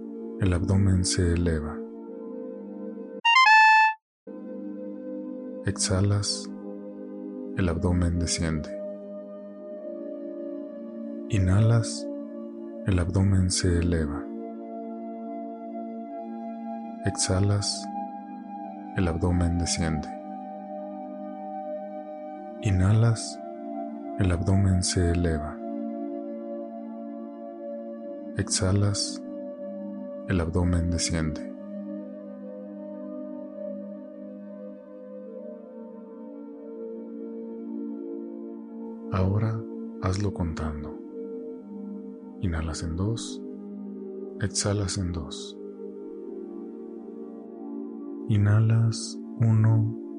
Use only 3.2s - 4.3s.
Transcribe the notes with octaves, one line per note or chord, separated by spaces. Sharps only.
A#5
C6
A5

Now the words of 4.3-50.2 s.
Exhalas, el abdomen desciende. Inhalas, el abdomen se eleva. Exhalas, el abdomen desciende. Inhalas, el abdomen se eleva. Exhalas, el abdomen desciende. Ahora hazlo contando. Inhalas en dos, exhalas en dos. Inhalas uno,